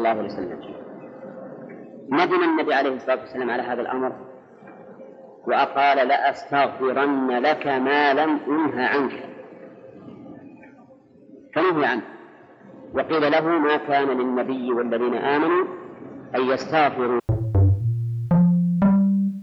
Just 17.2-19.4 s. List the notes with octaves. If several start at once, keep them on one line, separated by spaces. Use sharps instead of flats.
A2
G2
A2
A#2
F3
G3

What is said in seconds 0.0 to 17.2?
الله عليه وسلم. ندم النبي عليه الصلاة والسلام على هذا الأمر. وقال لأستغفرن لك ما لم أنه عنك. فنهي عنه. وقيل له ما كان للنبي والذين آمنوا أن يستغفروا